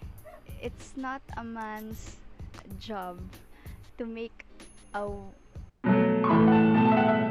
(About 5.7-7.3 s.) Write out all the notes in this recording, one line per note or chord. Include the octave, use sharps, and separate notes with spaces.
B2 F#3 A3
C#6
A2 E3 A3 B5
F#5
A5
B2 A3 A5
A5
E5
F#5
E5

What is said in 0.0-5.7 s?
it's not a man's job to make a